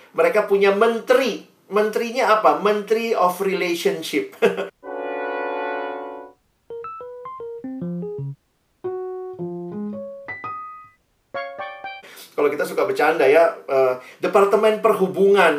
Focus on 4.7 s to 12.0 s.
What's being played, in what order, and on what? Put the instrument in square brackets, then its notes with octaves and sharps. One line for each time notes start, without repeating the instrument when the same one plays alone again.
[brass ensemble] C#4 D4 F4 F#4 A4 B4
[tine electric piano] A#4
E6
B4
C6
A#4
C4
F3
G#4
C#3
[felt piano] F#4
F3
G#3
C#5
B6
D#6
[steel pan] C#5 F5 C#6
D5 G5 C#6
G5